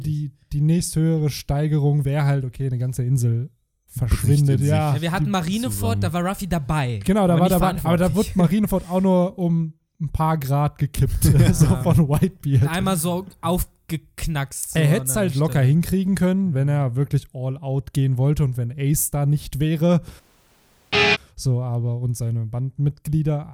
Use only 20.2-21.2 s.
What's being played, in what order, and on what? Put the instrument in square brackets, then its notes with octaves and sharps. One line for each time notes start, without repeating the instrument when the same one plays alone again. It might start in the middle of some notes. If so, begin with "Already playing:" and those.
[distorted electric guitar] F#2 A3 [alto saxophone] G#4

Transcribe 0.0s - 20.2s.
die, die nächsthöhere Steigerung wäre halt, okay, eine ganze Insel verschwindet. Ja, ja, wir hatten die Marineford, zusammen. da war Ruffy dabei. genau, da aber war dabei, aber da wird Marineford auch nur um ein paar Grad gekippt, so von Whitebeard. Einmal so aufgeknackst. so Er hätte es halt locker Stelle. hinkriegen können, wenn er wirklich all out gehen wollte und wenn Ace da nicht wäre.